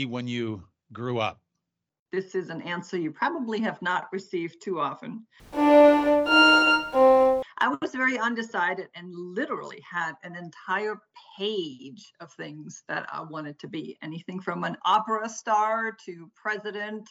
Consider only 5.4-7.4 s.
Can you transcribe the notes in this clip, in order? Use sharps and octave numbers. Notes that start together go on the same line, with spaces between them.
D4 D5
D#4 F6
C4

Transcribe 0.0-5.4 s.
when you grew up? This is an answer you probably have not received too often.